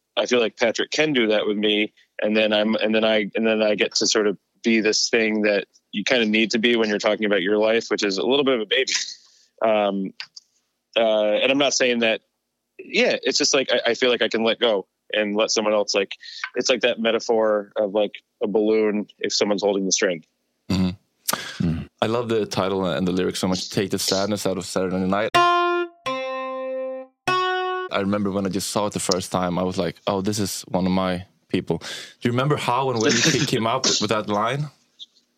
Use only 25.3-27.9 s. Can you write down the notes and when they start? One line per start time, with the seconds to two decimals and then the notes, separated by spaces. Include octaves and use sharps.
25.35 F4
26.06 C4
27.28 F#4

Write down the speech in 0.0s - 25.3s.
I feel like Patrik can do that with me, and then I'm and then I and then I get to sort of be this thing that you kind of need to be when you're talking about your life, which is a little bit of a baby. Um, uh, and I'm not saying that. Yeah, it's just like I, I feel like I can let go and let someone else like it's like that metaphor of like a balloon if someone's holding the string. I love the title and the lyrics so much. Take the sadness out of Saturday Night.